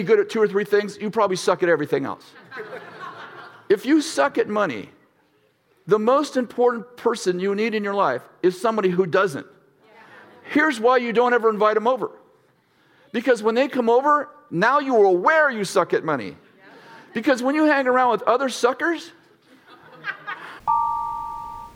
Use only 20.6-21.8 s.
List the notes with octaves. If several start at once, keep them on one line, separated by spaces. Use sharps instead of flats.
A5 A#5 D6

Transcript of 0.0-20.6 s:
good at two or three things, you probably suck at everything else. If you suck at money, the most important person you need in your life is somebody who doesn't. Here's why you don't ever invite them over. Because when they come over, now you are aware you suck at money. Because when you hang around with other suckers,